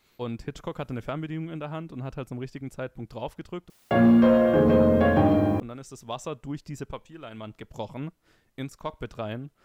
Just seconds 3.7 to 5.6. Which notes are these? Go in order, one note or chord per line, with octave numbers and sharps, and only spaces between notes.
A#1 A#2 C#5 F5
C5 D#5
F1 D#2 D#3 G#4 C5
C5 D#5
C#5 F5
G#1 G2 D#3 D#5 G5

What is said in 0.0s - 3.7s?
Und Hitchcock hatte eine Fernbedienung in der Hand und hat halt zum richtigen Zeitpunkt draufgedrückt